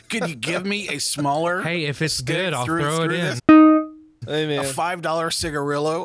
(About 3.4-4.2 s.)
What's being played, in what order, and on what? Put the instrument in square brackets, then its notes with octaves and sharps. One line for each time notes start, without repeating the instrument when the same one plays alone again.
[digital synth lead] D#4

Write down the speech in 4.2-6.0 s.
in. Hey, man. A five dollar cigarillo.